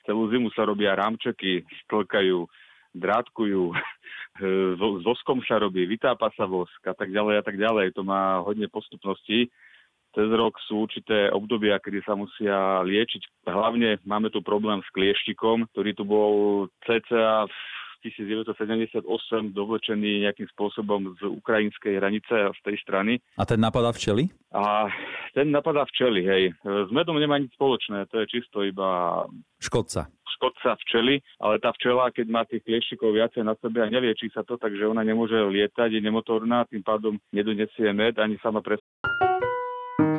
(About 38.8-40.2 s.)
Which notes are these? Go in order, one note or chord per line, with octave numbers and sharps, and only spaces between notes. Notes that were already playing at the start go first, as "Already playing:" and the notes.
F6
F#4
B4
D#3